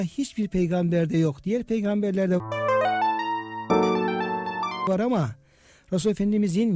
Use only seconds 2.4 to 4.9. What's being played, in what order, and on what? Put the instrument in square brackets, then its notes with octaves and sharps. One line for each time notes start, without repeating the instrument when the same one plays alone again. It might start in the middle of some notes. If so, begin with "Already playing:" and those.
Already playing: [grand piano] A2
[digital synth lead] D5
C5
D#5
F#5
A5
A#5
[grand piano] F#3 A#3 D#4 A4 [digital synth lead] D6
[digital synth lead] D6
A5
G5
A5
A5
D6
C6